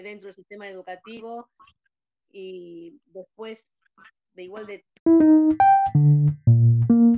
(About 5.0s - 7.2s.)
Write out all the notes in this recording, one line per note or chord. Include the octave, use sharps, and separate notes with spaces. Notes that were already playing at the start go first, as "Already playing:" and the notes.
E4
D#4
G5
D3
A#2
A#3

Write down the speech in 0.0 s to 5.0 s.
dentro del sistema educativo y después de igual de